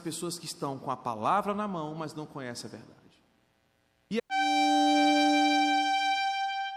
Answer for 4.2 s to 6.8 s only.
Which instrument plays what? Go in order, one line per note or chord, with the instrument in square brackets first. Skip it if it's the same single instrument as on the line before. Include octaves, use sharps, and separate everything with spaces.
[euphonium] D4 [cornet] G5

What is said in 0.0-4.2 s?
pessoas que estão com a palavra na mão, mas não conhecem a verdade. E